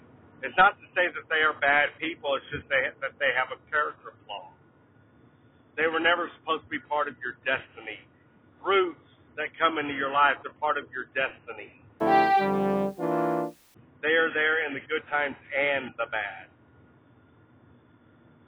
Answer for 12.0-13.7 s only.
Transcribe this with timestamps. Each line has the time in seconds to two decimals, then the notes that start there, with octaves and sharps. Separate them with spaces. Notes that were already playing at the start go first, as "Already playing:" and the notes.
Already playing: F2 D3 A3 E4
12.10 G4
12.39 F2 D3 G3
12.98 E3 A#3 D4 F4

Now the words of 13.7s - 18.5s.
They are there in the good times and the bad.